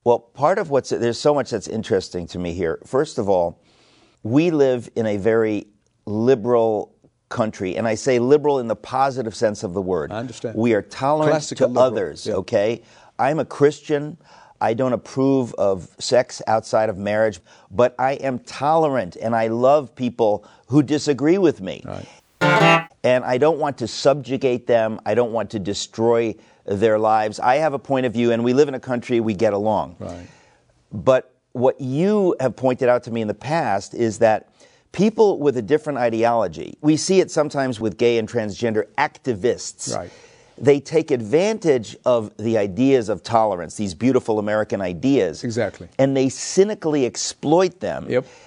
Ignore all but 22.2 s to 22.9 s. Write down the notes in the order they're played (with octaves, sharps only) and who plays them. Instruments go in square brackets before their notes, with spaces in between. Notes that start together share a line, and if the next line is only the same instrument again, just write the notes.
[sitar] D3 F3
A3
E3 G3